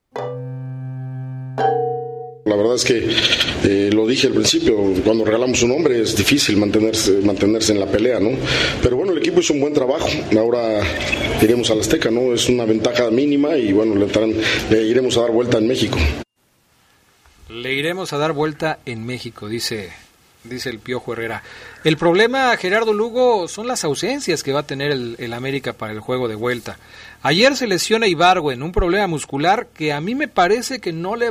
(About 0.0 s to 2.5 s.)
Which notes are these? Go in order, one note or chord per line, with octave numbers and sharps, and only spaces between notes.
C3 B4 D5
D4 A4 A#4 C#5 F#5 G5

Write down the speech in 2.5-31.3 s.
La verdad es que eh, lo dije al principio: cuando regalamos un hombre es difícil mantenerse, mantenerse en la pelea, ¿no? Pero bueno, el equipo hizo un buen trabajo. Ahora iremos a la Azteca, ¿no? Es una ventaja mínima y bueno, le, le iremos a dar vuelta en México. Le iremos a dar vuelta en México, dice dice el Piojo Herrera. El problema, Gerardo Lugo, son las ausencias que va a tener el, América para el juego de vuelta. Ayer se lesiona en un problema muscular que a mí me parece que no le